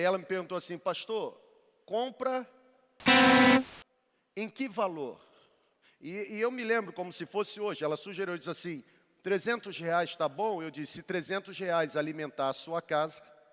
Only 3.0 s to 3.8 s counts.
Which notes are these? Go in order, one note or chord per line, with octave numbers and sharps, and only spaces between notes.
B3 C4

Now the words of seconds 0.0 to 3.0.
ela me perguntou assim, pastor, compra